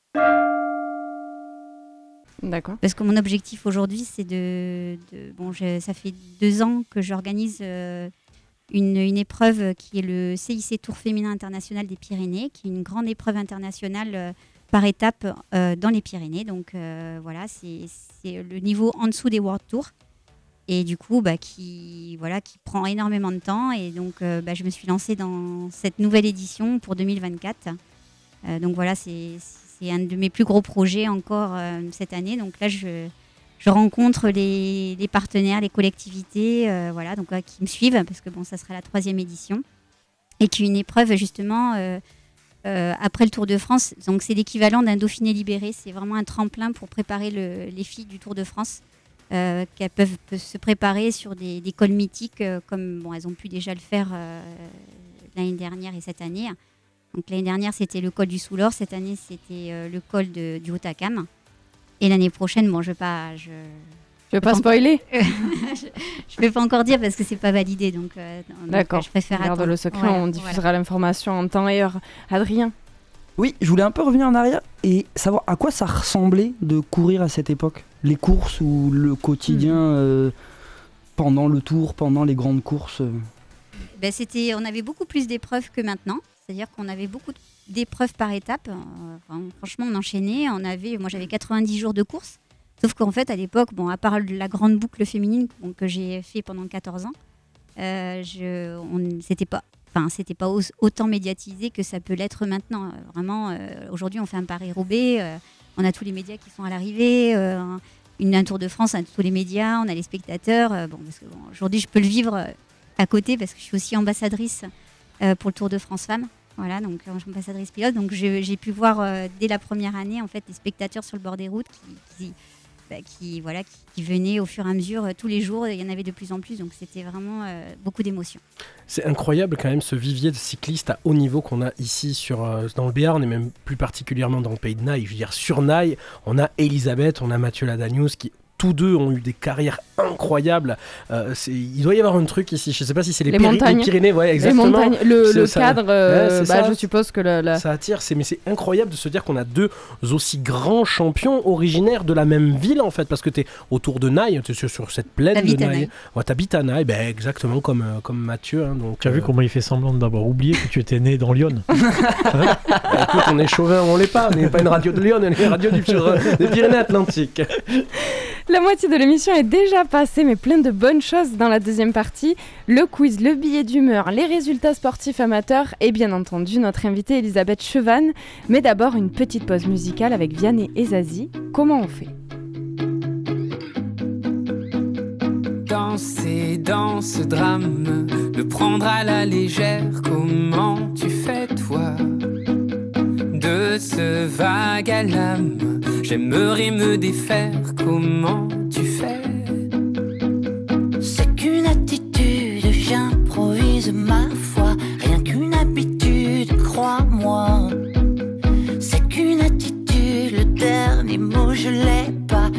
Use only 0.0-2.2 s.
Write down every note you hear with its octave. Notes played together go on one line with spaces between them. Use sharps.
D4 D#5 F5 D6 F6 C7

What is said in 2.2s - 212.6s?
D'accord. Parce que mon objectif aujourd'hui, c'est de, de- bon, je- ça fait deux ans que j'organise une, une épreuve qui est le CIC Tour féminin international des Pyrénées, qui est une grande épreuve internationale par étape euh, dans les Pyrénées. Donc euh, voilà, c'est le niveau en dessous des World Tours. Et du coup, bah, qui, voilà, qui prend énormément de temps. Et donc, euh, bah, je me suis lancée dans cette nouvelle édition pour 2024. Euh, donc voilà, c'est un de mes plus gros projets encore cette année. Donc là, je, je rencontre les, partenaires, les collectivités, voilà, donc qui me suivent parce que bon, ça sera la troisième édition et qui est une épreuve justement après le Tour de France. Donc c'est l'équivalent d'un Dauphiné libéré. C'est vraiment un tremplin pour préparer le- les filles du Tour de France. Euh, qu'elles peuvent, se préparer sur des, cols mythiques euh, comme bon, elles ont pu déjà le faire euh, l'année dernière et cette année. Donc l'année dernière c'était le col du Soulor, cette année c'était euh, le col de- du Haut-Acam. Et l'année prochaine, bon, je vais pas, je, Je vais pas spoiler. je, je vais pas encore dire parce que c'est pas validé, donc, euh, D'accord. Je préfère Garde attendre. le secret, on diffusera l'information en temps et heure. Adrien Oui, je voulais un peu revenir en arrière et savoir à quoi ça ressemblait de courir à cette époque. Les courses ou le quotidien euh, pendant le tour, pendant les grandes courses. euh. Ben, c'était, on avait beaucoup plus d'épreuves que maintenant. C'est-à-dire qu'on avait beaucoup d'épreuves par étape. Enfin, franchement, on enchaînait. On avait, moi, j'avais 90 jours de course. Sauf qu'en fait, à l'époque, bon, à part la grande boucle féminine que j'ai fait pendant 14 ans, euh, je, on, c'était pas, enfin, c'était pas au- autant médiatisé que ça peut l'être maintenant. Euh, Vraiment, euh, aujourd'hui, on fait un Paris-Roubaix. euh, on a tous les médias qui sont à l'arrivée. un- Tour de France, on a tous les médias, on a les spectateurs. bon, bon, aujourd'hui, je peux le vivre à côté parce que je suis aussi ambassadrice pour le Tour de France Femmes. Voilà, donc ambassadrice pilote. Donc j'ai pu voir dès la première année en fait les spectateurs sur le bord des routes qui, bah, qui, voilà, qui, qui venaient au fur et à mesure euh, tous les jours. Il y en avait de plus en plus, donc c'était vraiment euh, beaucoup d'émotions. C'est incroyable quand même ce vivier de cyclistes à haut niveau qu'on a ici sur, euh, dans le Béarn et même plus particulièrement dans le pays de Naï. Je veux dire, sur Naï, on a Elisabeth, on a Mathieu Ladanius qui tous deux ont eu des carrières incroyables. Euh, il doit y avoir un truc ici, je sais pas si c'est les, Les les Pyrénées, ouais, Les exactement. montagnes, le, C'est le ça. cadre, euh, Ouais, bah, ça. je suppose que la, la- Ça attire, c'est mais c'est incroyable de se dire qu'on a deux aussi grands champions originaires de la même ville en fait, parce que tu es autour de Naï, tu es sur, sur cette plaine de Naï. Ouais, t'habites à Naï, ben, exactement comme, euh, comme Mathieu. hein, donc, Tu as vu euh, comment il fait semblant d'avoir oublié que tu étais né dans Lyon bah, écoute, on est chauvin, on l'est pas, on n'est pas une radio de Lyon, on est une radio du, sur- des Pyrénées-Atlantiques. La moitié de l'émission est déjà passée, mais plein de bonnes choses dans la deuxième partie. Le quiz, le billet d'humeur, les résultats sportifs amateurs et bien entendu notre invitée Elisabeth Chevanne. Mais d'abord une petite pause musicale avec Vianney et Zazie. Comment on fait? Danser dans ce drame, le prendre à la légère, comment tu fais toi? De ce vague à l'âme, j'aimerais me défaire, comment tu fais? C'est qu'une attitude, j'improvise ma foi. Rien qu'une habitude, crois-moi. C'est qu'une attitude, le dernier mot je l'ai pas.